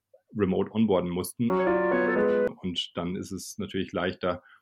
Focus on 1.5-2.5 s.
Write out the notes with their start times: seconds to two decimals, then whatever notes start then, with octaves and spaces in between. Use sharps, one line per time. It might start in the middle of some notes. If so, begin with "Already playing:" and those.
Already playing: F#3 C#4
1.59 C#5
1.66 F4 D5
1.91 B3 C#5
2.08 A4
2.16 G#3 B4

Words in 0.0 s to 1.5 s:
remote onboarden mussten.